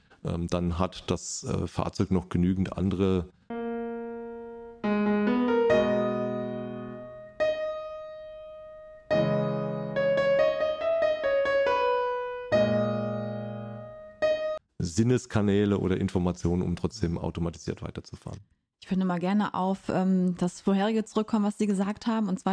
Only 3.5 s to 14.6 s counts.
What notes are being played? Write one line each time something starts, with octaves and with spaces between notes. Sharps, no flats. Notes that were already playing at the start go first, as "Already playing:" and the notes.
Already playing: A#3
G#3
G#3
B3
A#4
B2 G#3 D#5
D#5
C#3 E3 G#3 D#5
C#5
C#5
D#5
D#5
E5
D#5
C#5
C#5
B4
A#2 G#3 D#5
D#5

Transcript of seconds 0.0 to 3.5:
ähm, dann hat das äh, Fahrzeug noch genügend andere